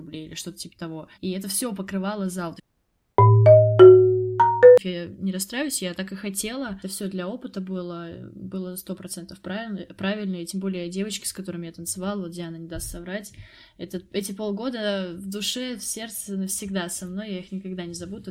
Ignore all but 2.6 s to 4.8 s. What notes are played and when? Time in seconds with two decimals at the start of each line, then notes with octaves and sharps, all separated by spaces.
3.18 A2
3.46 D#5
3.79 F#4
4.40 A#5
4.63 B4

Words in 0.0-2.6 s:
рублей или что-то типа того. И это все покрывало зал.